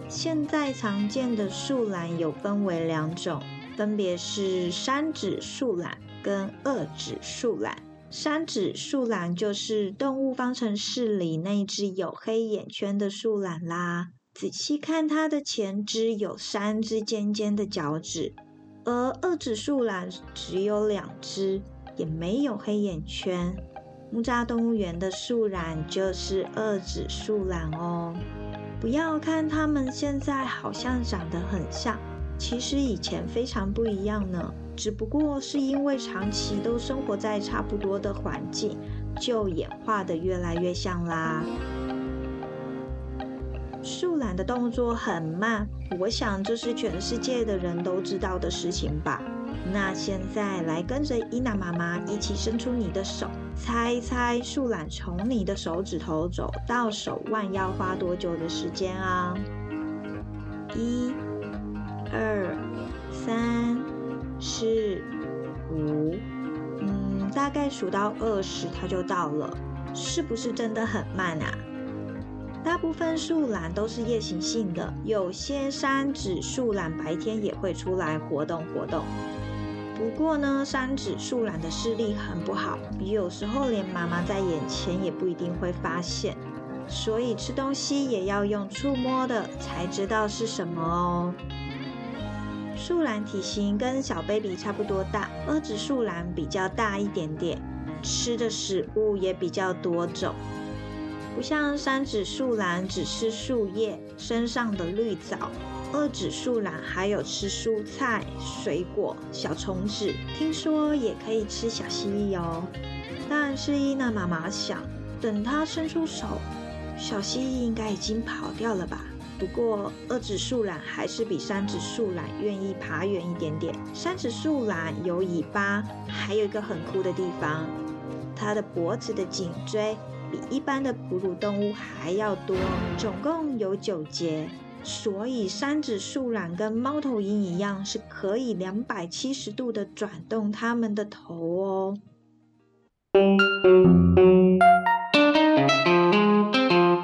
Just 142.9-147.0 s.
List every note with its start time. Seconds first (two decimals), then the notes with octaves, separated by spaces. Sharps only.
143.15 G3
143.39 F6
143.64 F#3
143.85 F2
144.17 F#3
144.61 F5
144.86 A#5
145.15 D4
145.35 D#4
145.57 C#3
145.69 E5
145.86 F3
146.13 G#3
146.54 C4
146.70 F3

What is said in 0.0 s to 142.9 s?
现在常见的树懒有分为两种，分别是三指树懒跟二指树懒。三指树懒就是动物方程式里那只有黑眼圈的树懒啦。仔细看它的前肢有三只尖尖的脚趾，而二指树懒只有两只，也没有黑眼圈。木栅动物园的树懒就是二指树懒哦。不要看它们现在好像长得很像，其实以前非常不一样呢。只不过是因为长期都生活在差不多的环境，就演化得越来越像啦。树懒的动作很慢，我想这是全世界的人都知道的事情吧。那现在来跟着伊娜妈妈一起伸出你的手，猜一猜树懒从你的手指头走到手腕要花多久的时间啊？一、二、三、四、五，嗯，大概数到二十它就到了，是不是真的很慢啊？大部分树懒都是夜行性的，有些三趾树懒白天也会出来活动活动。不过呢，三趾树懒的视力很不好，有时候连妈妈在眼前也不一定会发现，所以吃东西也要用触摸的才知道是什么哦。树懒体型跟小 baby 差不多大，二趾树懒比较大一点点，吃的食物也比较多种，不像三趾树懒只吃树叶、身上的绿藻。二趾树懒还有吃蔬菜、水果、小虫子，听说也可以吃小蜥蜴哦。但是伊娜妈妈想，等它伸出手，小蜥蜴应该已经跑掉了吧？不过二趾树懒还是比三趾树懒愿意爬远一点点。三趾树懒有尾巴，还有一个很酷的地方，它的脖子的颈椎比一般的哺乳动物还要多，总共有九节。所以，三趾树懒跟猫头鹰一样，是可以两百七十度的转动它们的头哦。